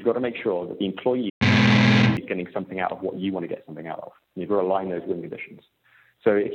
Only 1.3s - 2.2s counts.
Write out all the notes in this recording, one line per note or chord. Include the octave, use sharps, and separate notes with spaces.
G#2 B2